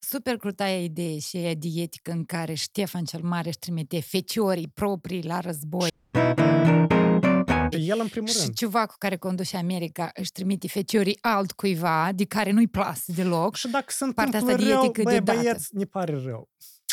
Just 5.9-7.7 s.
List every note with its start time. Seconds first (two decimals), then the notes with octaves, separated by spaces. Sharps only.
6.15 B2 B3 D#4 E4
6.38 D3 E3 A#3 D#4 E4
6.65 E3 D4 A#4
6.90 F3 G#3 C4 D#4 G#4 A#4
7.23 F#3 C4 D5
7.48 D#2 D#3 B3 D5 G#5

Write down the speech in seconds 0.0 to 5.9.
Super crutaia idee și aia de etică în care Ștefan cel Mare își trimite feciorii proprii la război.